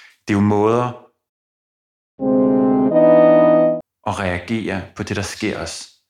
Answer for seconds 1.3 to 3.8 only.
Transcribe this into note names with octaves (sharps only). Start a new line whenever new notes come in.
D2 C3 G#3 C4
E3 B3 D4 D#4 D#5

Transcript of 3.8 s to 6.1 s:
at reagere på det, der sker os.